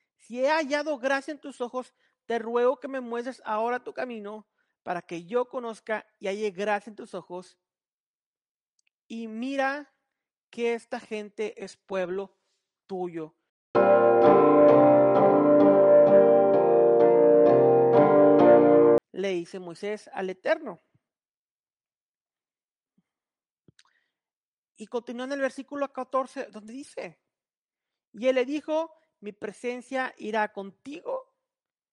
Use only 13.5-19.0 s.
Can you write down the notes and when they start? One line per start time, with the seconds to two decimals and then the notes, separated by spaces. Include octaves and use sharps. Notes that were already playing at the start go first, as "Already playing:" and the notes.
13.75 A#2 G3 C4 F4
14.22 D3 G3 C4 F4
14.68 C3 A#3 D4 A#4
15.15 D3 G3 C4
15.60 G3 D4 A#4
16.07 G3 A#3 G4 A#4
16.53 F3 A#3 F4
17.00 F3 D4 A#4
17.46 C3 A#3 F4
17.93 D3 G3 A#3
18.39 A#2 F3 A#3 D4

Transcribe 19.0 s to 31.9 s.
le dice Moisés al Eterno. Y continúa en el versículo 14, donde dice, y él le dijo, mi presencia irá contigo,